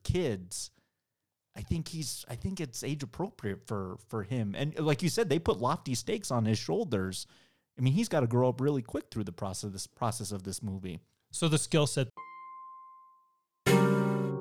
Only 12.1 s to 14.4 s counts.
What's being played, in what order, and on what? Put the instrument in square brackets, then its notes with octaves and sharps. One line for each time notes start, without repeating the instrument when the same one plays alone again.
[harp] C6
[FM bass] C#3 [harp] F#3 C4 [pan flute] G3 [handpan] G4 A#4